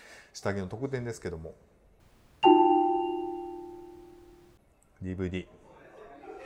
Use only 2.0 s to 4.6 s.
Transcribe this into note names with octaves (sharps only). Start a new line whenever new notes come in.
D#4 F4 F#4 G5 A5 F7